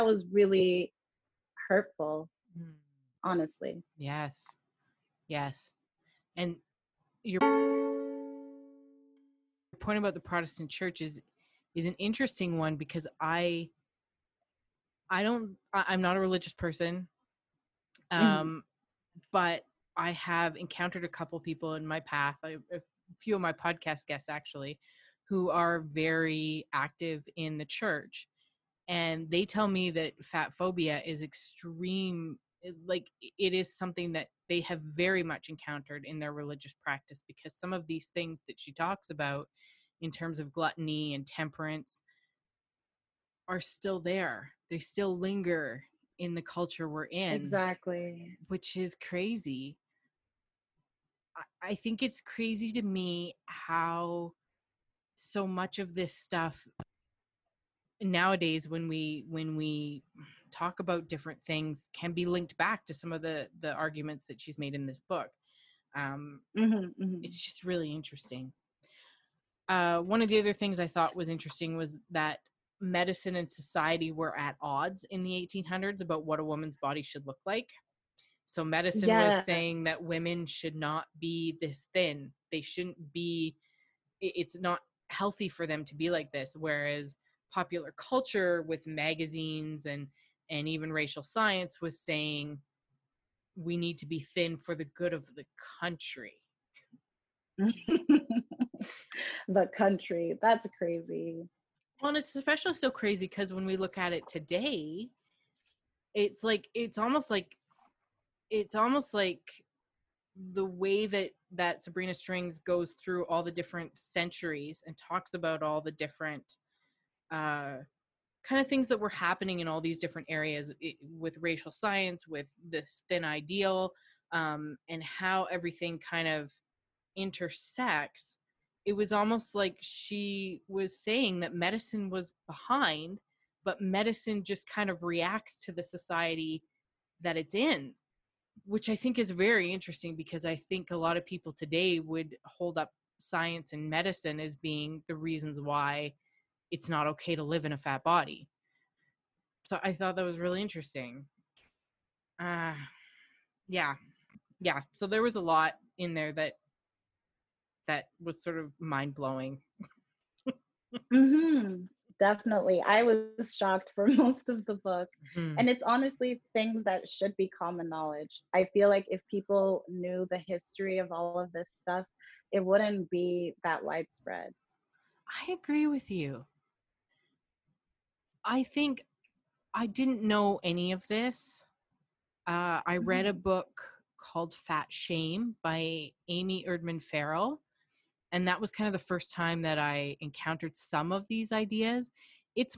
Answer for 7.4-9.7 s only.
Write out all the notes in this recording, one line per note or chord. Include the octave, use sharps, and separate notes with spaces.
C#4 A4